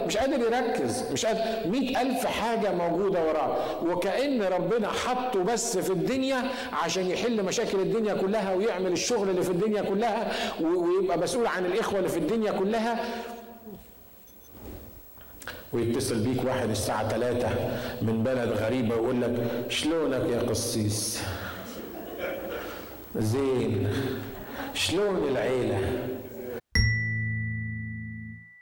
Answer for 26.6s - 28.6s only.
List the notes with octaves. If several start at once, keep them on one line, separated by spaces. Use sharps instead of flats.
E2 A2 B6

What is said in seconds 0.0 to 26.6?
مش قادر يركز. مش قادر. مئة ألف حاجة موجودة وراه. وكأن ربنا حطه بس في الدنيا عشان يحل مشاكل الدنيا كلها ويعمل الشغل اللي في الدنيا كلها ويبقى مسؤول عن الإخوة اللي في الدنيا كلها. ويتصل بيك واحد الساعة 3 من بلد غريبة ويقول لك شلونك يا قسيس؟ زين. شلون العيلة؟